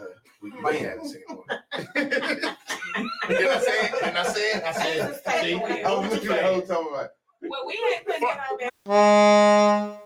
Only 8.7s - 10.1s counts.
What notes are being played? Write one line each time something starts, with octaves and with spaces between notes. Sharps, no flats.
G#3